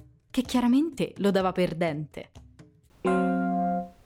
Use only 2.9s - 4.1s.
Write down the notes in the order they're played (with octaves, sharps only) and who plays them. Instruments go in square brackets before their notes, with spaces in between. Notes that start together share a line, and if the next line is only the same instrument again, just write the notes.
[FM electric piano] F#3 C4 C5 F5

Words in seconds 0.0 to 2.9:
che chiaramente lo dava perdente.